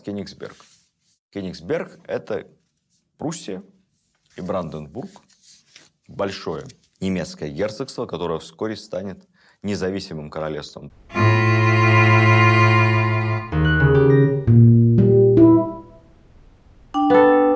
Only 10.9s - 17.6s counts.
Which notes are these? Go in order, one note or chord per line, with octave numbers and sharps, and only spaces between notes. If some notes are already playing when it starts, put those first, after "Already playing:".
A2 F4
D#2
F#6
C#3
G4
A#6
A#2
G3
E4
D4 G5
B3 A4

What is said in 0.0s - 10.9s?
Кенигсберг. Кенигсберг– это Пруссия и Бранденбург, большое немецкое герцогство, которое вскоре станет независимым королевством